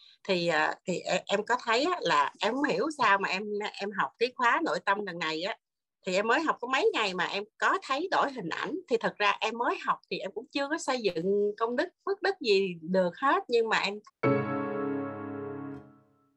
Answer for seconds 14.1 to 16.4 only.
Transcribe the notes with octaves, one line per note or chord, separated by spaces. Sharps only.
G#2 C#3 A4 C#5 E6 C#7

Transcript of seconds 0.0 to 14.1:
Thì à, thì em, em có thấy là em không hiểu sao mà em em học cái khóa nội tâm lần này á thì em mới học có mấy ngày mà em có thấy đổi hình ảnh. Thì thật ra em mới học thì em cũng chưa có xây dựng công đức phước đức gì được hết nhưng mà em